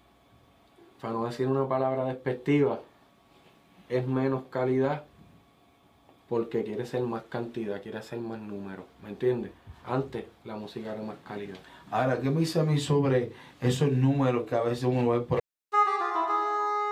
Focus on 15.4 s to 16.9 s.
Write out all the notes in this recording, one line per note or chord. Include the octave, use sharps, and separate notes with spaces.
G#4
G4
F4
E4
G#4